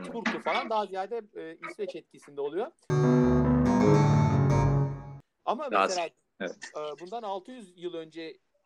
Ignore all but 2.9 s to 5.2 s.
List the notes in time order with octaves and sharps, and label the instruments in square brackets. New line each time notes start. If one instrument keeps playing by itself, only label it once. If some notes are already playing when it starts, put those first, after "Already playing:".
Already playing: [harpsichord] B2 [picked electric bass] D3
[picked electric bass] B3
D2
B3
[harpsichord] A#2 [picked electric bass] G3
[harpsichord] G#2
[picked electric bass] D3
[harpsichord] A2
[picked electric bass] F#2
C#3
[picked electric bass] G#1 [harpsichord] A#2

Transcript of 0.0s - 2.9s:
Turku falan daha ziyade e, İsveç etkisinde oluyor.